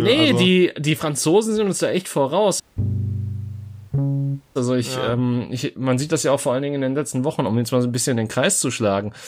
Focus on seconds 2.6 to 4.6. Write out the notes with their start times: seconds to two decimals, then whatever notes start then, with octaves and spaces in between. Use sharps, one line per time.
2.78 G2 B2
3.94 C#3 C#4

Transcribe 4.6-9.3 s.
Also ich, ja. ähm, ich, man sieht das ja auch vor allen Dingen in den letzten Wochen, um jetzt mal so ein bisschen den Kreis zu schlagen.